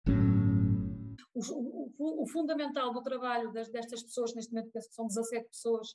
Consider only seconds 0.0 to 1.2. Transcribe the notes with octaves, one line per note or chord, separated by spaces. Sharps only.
G1 A2 F#3 C#4